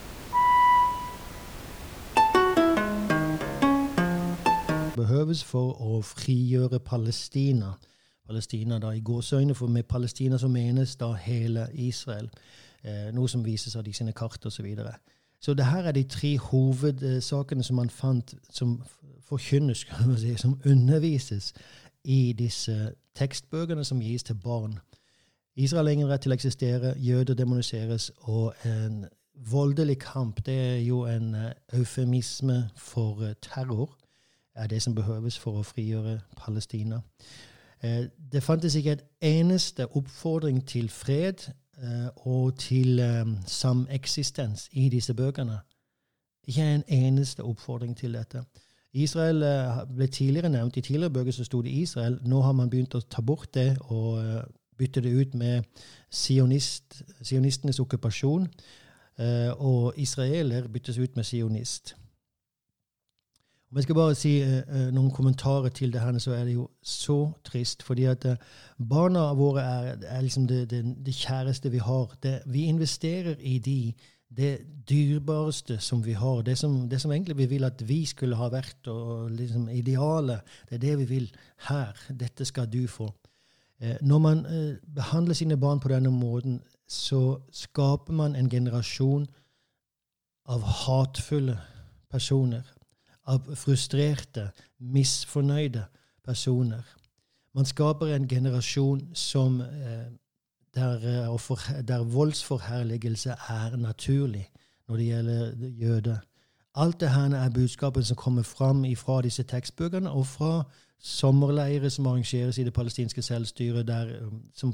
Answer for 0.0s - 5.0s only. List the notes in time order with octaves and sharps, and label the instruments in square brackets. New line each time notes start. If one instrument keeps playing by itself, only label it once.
[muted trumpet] B5
[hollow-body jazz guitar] A5
F#4
E4
G#3
D#3
C#2
C#4
F3
A5
D#3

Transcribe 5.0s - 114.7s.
behøves for å frigjøre Palestina. Palestina da i gåseøyne, for med Palestina så menes da hele Israel. noe som vises av de sine kart osv. Så, videre. Så det her er de tre hovedsakene som man fant som forkynnes, si, som undervises i disse tekstbøkene som gis til barn. Israel har ingen rett til å eksistere, jøder demoniseres, og en voldelig kamp det er jo en uh, eufemisme for uh, terror. er det som behøves for å frigjøre Palestina. Uh, det fantes ikke et eneste oppfordring til fred og til um, sameksistens i disse bøkene. Ikke en eneste oppfordring til dette. Israel eh, ble tidligere nevnt. I tidligere bøker så sto det Israel. Nå har man begynt å ta bort det og bytte det ut med sionist, sionistenes okkupasjon. Og israeler byttes ut med sionist. Om jeg skal bare si noen kommentarer til det her, så er det jo så trist. fordi at barna våre er, er liksom det, det, det, kjæreste vi har. Det, vi investerer i de det dyrebareste som vi har, det som, det som, egentlig vi vil at vi skulle ha vært, og liksom idealet, det er det vi vil her. Dette skal du få. Eh, når man eh, behandler sine barn på denne måten, så skaper man en generasjon av hatefulle personer. Av frustrerte, misfornøyde personer. Man skaper en generasjon som eh, der, eh, der voldsforherligelse er naturlig når det gjelder jøder. Alt det her er budskapet som kommer fram fra disse tekstbøkene, og fra sommerleirer som arrangeres i det palestinske selvstyret, der, um, som,